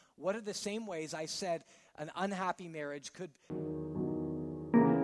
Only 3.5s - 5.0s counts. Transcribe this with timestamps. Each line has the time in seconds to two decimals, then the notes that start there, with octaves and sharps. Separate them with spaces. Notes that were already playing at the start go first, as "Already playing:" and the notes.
Already playing: E2 D#3 F#3
3.94 E2 D#3 F#3
4.74 C#3 E3 A#3 B3